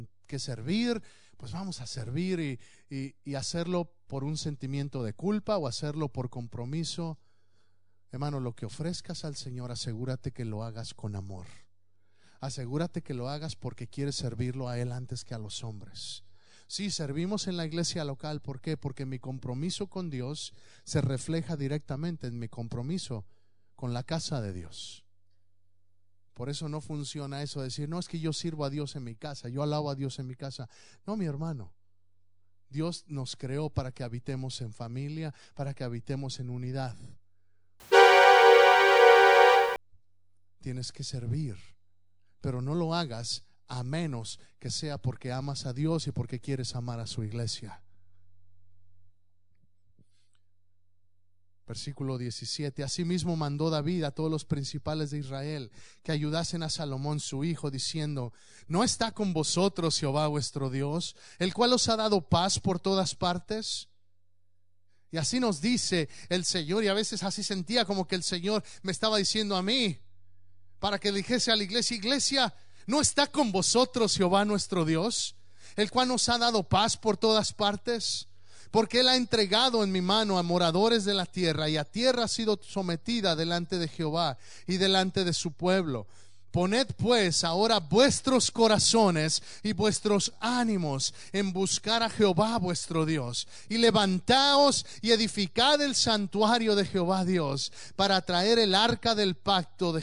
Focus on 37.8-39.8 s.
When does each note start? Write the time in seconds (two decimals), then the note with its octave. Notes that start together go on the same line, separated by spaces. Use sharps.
37.91 G4 A#4 B4 C#5 F#5 G5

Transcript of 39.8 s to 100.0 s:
Tienes que servir, pero no lo hagas a menos que sea porque amas a Dios y porque quieres amar a su iglesia. Versículo 17. Asimismo mandó David a todos los principales de Israel que ayudasen a Salomón su hijo, diciendo, ¿no está con vosotros Jehová vuestro Dios, el cual os ha dado paz por todas partes? Y así nos dice el Señor, y a veces así sentía como que el Señor me estaba diciendo a mí, para que dijese a la iglesia, iglesia, ¿no está con vosotros Jehová nuestro Dios, el cual nos ha dado paz por todas partes? porque Él ha entregado en mi mano a moradores de la tierra, y a tierra ha sido sometida delante de Jehová y delante de su pueblo. Poned pues ahora vuestros corazones y vuestros ánimos en buscar a Jehová vuestro Dios, y levantaos y edificad el santuario de Jehová Dios, para traer el arca del pacto de